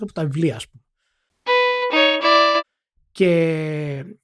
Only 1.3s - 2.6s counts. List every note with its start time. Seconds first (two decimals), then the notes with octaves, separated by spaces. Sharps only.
1.47 B4
1.91 D#4 C#5
2.21 E4 D5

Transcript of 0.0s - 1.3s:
από τα βιβλία, ας πούμε.